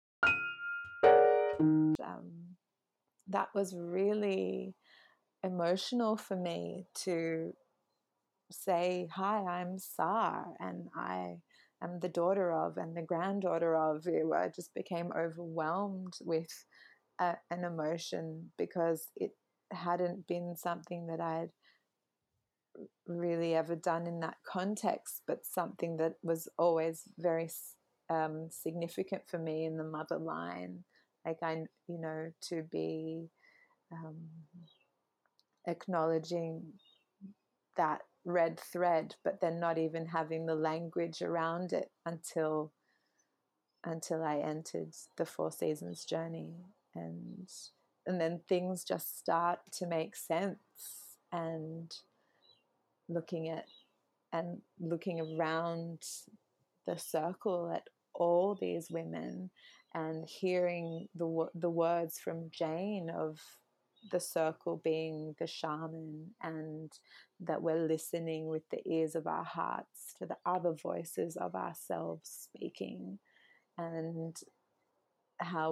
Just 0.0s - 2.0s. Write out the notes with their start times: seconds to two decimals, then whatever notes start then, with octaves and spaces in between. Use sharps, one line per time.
0.23 F6 D#7
1.03 G#4 A#4 C#5 D5 F#5
1.59 D#3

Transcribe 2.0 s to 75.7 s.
um, that was really emotional for me to say, Hi, I'm Sar, and I the daughter of and the granddaughter of. I just became overwhelmed with a, an emotion because it hadn't been something that I'd really ever done in that context, but something that was always very um, significant for me in the mother line. Like, I, you know, to be. Um, acknowledging that red thread, but then not even having the language around it until until I entered the Four Seasons journey, and and then things just start to make sense, and looking at and looking around the circle at all these women and hearing the the words from Jane of the circle being the shaman and that we're listening with the ears of our hearts to the other voices of ourselves speaking and how